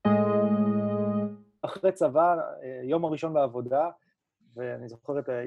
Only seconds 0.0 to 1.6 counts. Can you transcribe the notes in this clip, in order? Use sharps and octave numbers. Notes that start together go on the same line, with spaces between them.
A2 G#3 D#5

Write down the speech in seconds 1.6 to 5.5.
אחרי צבא, יום הראשון בעבודה, ואני זוכר את